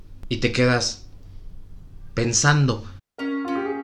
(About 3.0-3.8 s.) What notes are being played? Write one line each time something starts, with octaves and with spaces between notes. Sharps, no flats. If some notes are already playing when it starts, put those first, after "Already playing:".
C#4 A#4
C#4 F4
G4
G#4